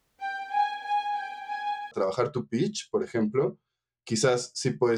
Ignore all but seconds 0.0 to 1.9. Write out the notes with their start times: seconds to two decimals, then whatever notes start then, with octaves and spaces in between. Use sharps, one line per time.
0.20 G5
0.52 G#5
0.84 G#5
1.15 G5
1.47 G#5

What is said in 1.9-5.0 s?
trabajar tu pitch, por ejemplo, quizás sí puede